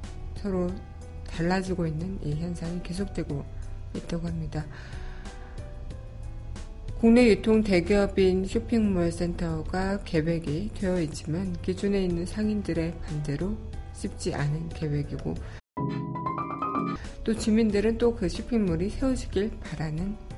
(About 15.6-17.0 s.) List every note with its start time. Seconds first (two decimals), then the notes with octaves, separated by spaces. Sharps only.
15.77 C#2 C3 E3 G#3 B5
16.15 B5
16.26 C6
16.38 D6
16.50 D6
16.62 D#6
16.75 C#3 F3 A3 D6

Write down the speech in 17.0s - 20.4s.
또 주민들은 또 그 쇼핑몰이 세워지길 바라는